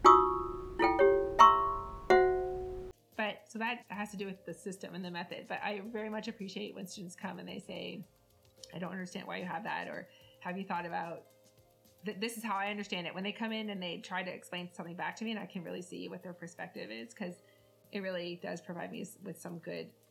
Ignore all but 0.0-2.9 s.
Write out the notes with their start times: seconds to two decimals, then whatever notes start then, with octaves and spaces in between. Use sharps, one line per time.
0.04 D#4 F4 F#4 C#6 D#6 E6
0.79 E4 F4 A4 G5
0.99 G4 C#5
1.39 E5 A#5 C6 C#6 E6
2.10 F#4 C5 E5 F#5